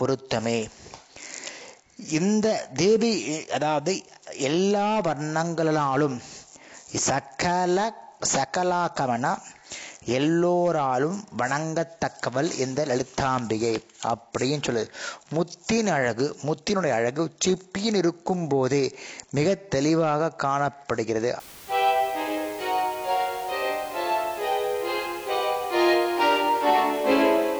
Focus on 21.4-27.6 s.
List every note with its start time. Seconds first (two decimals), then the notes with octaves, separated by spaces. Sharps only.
21.69 G4 B4 E5 G5
22.15 D#4 G#4 C5
22.58 F#4 A#4 D#5 F#5
23.04 F#4 A#4 C#5 F5
23.49 D4 G4 C5 D#5
23.92 F4 A4 C#5 E5 A5
24.37 G#4 B4 D#5 G5
24.82 F4 G#4 C5
25.27 G4 B4 D#5 F#5
25.71 F4 A#4 D#5 G#5
26.17 D4 G4 A#4
26.61 A3 D4 F#4 A4
27.05 A3 C#4 E4 G#4 C5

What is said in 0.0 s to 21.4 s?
பொருத்தமே. இந்த தேவி அதாவது எல்லா வர்ணங்களாலும் சகல சகலாகமன எல்லோராலும் வணங்கத்தக்கவள் இந்த லலிதாம்பிகை அப்படின்னு சொல்லுது. முத்தின் அழகு முத்தினுடைய அழகு சிப்பியின் இருக்கும் போதே மிக தெளிவாக காணப்படுகிறது.